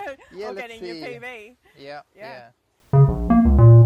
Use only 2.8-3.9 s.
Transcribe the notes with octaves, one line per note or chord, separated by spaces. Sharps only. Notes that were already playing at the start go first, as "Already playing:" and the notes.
C#3
A#1
A#3
C#2
A#2